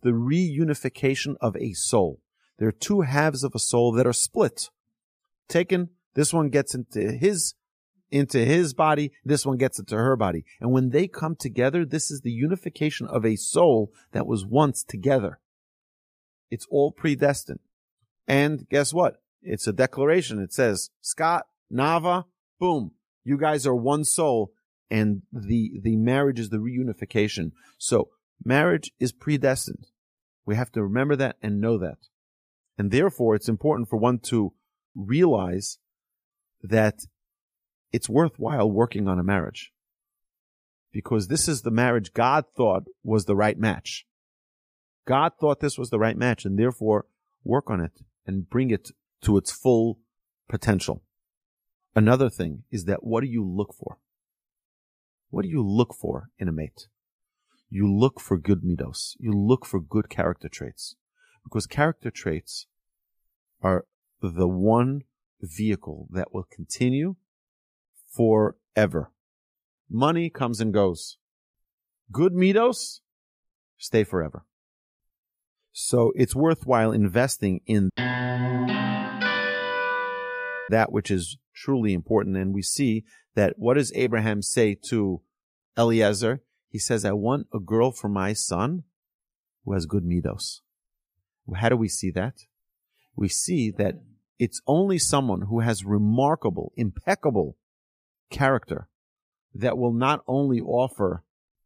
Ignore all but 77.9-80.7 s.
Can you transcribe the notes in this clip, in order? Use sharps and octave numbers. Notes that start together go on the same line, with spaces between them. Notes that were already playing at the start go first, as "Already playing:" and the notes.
B2
G#3 C4
B4 D5